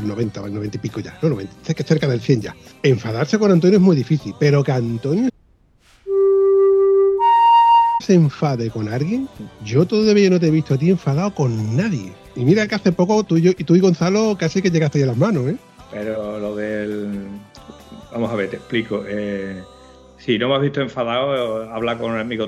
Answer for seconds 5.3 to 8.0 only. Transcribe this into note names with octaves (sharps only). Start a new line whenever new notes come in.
G4
A#5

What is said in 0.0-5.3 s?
el 90, o el 90 y pico ya, no 90, es que cerca del 100 ya. Enfadarse con Antonio es muy difícil, pero que Antonio